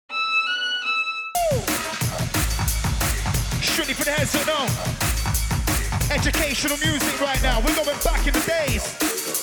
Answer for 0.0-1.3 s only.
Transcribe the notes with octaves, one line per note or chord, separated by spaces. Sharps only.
E6
F#6
E6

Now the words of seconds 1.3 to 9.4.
Heads. Educational music right now. We're going back in the days.